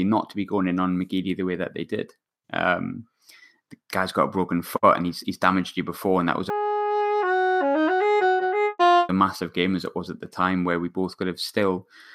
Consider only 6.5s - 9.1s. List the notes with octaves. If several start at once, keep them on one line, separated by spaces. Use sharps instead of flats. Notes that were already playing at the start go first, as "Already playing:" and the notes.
Already playing: G#4
F#4
C#4
D#4
F#4
G#4
F#4
F#4
G#4
F4